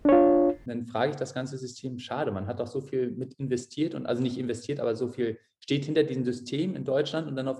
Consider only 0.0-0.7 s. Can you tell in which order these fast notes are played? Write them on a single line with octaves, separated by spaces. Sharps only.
D4 C#5 F4